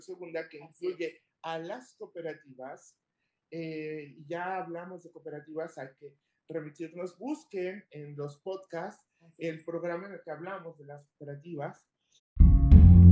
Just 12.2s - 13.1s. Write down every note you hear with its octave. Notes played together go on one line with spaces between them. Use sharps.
C#3
F2